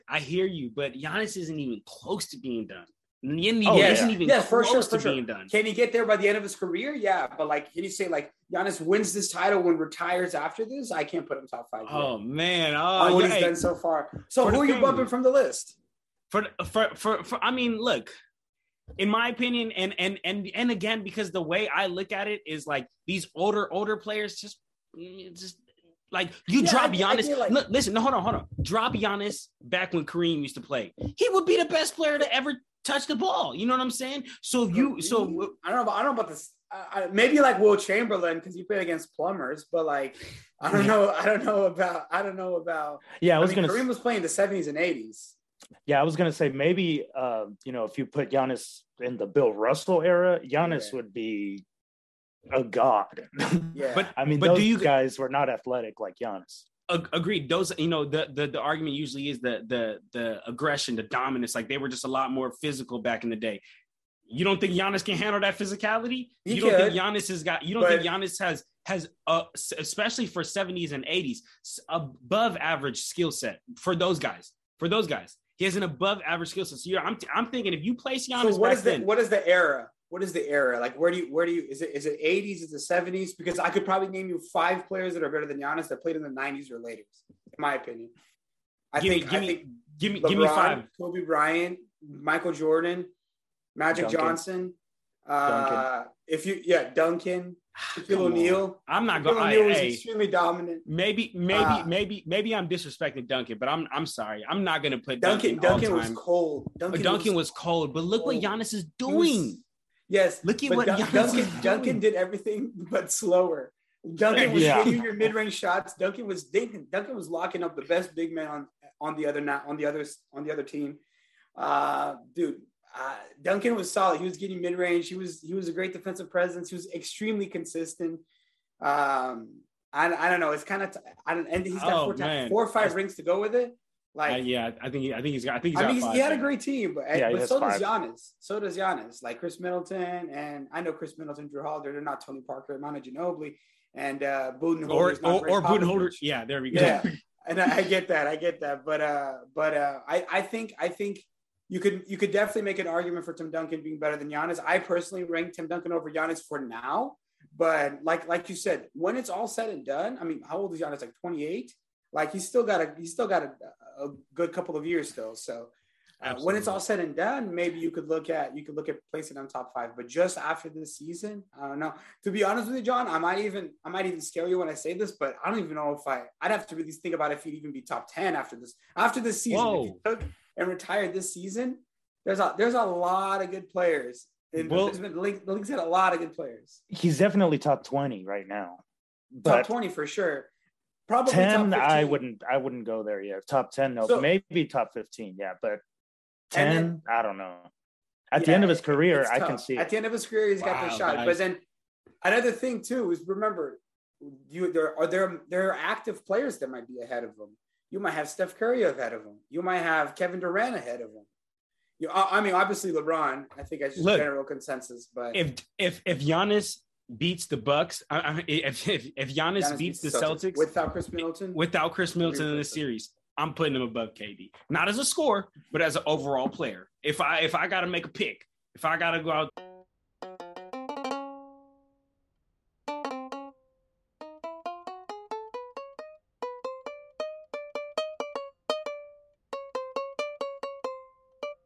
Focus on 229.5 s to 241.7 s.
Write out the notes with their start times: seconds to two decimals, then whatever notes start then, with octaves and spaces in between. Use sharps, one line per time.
229.57 F#3
230.22 F#3
230.40 F3
230.56 F#3
230.73 C4
230.89 D4
230.96 C#4
231.04 C4
231.11 C#4
232.88 D4
233.05 C#4
233.11 C4
233.32 C#4
234.21 D#4
234.44 E4
234.66 F4
234.87 F#4
235.09 G#4
235.31 A4
235.54 B4
235.77 C#5
235.99 D#5
236.42 B4
236.64 C5
236.86 D5
237.20 D#5
237.54 D5
237.75 D5
237.98 D#5
238.20 D5
238.35 C#5
238.70 D#5
238.86 D5
239.53 C#5
239.75 C5
239.96 C#5
240.19 D5
240.41 C#5
240.63 C#5
240.84 C5
241.43 D5